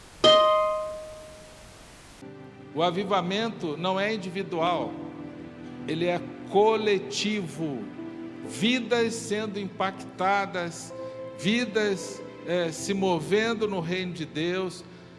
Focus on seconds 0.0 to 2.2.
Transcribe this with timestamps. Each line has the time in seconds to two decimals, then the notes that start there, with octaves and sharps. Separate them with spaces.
0.24 D#5 C6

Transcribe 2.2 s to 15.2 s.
O avivamento não é individual, ele é coletivo. Vidas sendo impactadas, vidas é, se movendo no reino de Deus,